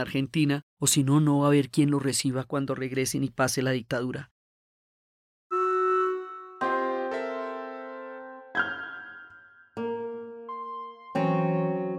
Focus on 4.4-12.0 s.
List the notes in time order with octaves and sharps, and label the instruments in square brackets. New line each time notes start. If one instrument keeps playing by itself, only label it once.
[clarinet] F#4 [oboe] E6
[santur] C4 [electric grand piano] F4 G4 D#5
[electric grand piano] A4 A#4 E5
[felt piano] F6 G6 G#6
[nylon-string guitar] A#3
[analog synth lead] C6
[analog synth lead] E3 [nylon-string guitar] F#3 C4 C#4